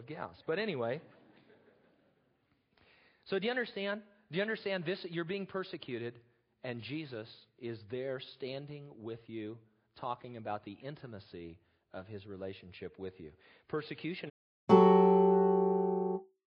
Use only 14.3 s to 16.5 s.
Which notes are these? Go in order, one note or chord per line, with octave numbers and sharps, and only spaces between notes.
F#3 F#4 G4 A4